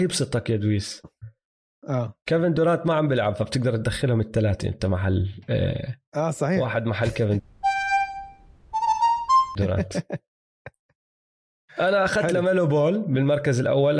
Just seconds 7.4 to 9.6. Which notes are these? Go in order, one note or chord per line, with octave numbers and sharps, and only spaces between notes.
G5
A5
A#5
A5
A#5
C6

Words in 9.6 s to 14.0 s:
دورانت. أنا أخذت. لاميلو بول بالمركز الأول.